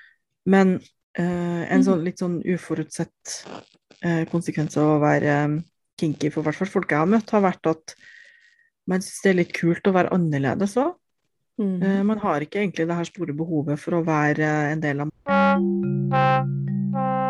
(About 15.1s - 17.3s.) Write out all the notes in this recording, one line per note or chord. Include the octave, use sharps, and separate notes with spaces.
G3 C#4
F4
C#3
C#3 C4
C#3
G3
C#3 C4